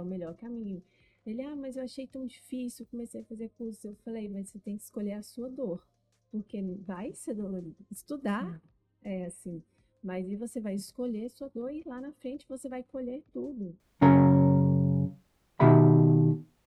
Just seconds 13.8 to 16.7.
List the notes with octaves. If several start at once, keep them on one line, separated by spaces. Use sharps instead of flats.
F#2 C#3 C#4 A#4
B2 D#3 G4 E5 B5